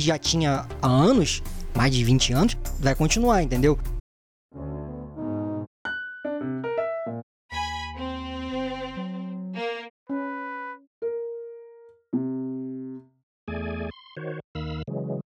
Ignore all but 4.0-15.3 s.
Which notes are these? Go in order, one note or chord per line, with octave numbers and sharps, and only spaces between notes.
D2 C#4
B3
G#2 B2 D#4
F#6
D4
C3
A#4
E5
A#2
D#2 G#5 B5
C4
G1
F#3
A#3
C#4 B4
A#4
C3
E2 A3 G#4 D5 G#5
C6
D#3 F#4 C5 C#5
D#2 D#3 F5 B5 E6
C#3 E3 F#3 G#3